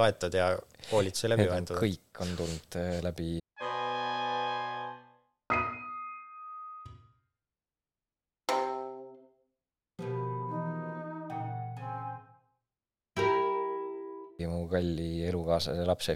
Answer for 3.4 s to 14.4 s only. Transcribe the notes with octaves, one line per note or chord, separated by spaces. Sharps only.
B2 B3 C5 D5 G#5 A5
D#6 C7 D#7
C3
B2 D#3 F3 B3 G4
E3 D#4
A#2 C#3 F#5 G5
C#3 C4 G#5
E4 G4 A#4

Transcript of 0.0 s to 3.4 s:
loetud ja koolitusi läbi loetud. kõik on tulnud äh, läbi